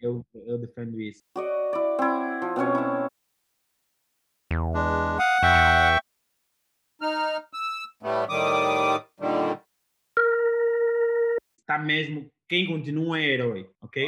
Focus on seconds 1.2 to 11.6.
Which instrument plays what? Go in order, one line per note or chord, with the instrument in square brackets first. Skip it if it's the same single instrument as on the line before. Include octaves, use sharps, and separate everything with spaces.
[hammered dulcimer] F#4 D5 D#5
E4 D5
C4 E4
F3
B2 C4 C#4 C#5
E4 A5
[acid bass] E2
[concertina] G#3 D4
[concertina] F5 D#6 [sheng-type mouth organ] F#5
[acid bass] F2 [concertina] E5 G5 C#6
[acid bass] E2
[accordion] D#4 F6
E6
A2 G3 A3 B3
A2 D#3 G3 D6 D#6
A#2 D3 D#3 G3
[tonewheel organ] A#4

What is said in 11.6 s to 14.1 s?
Está mesmo, quem continua é herói, ok?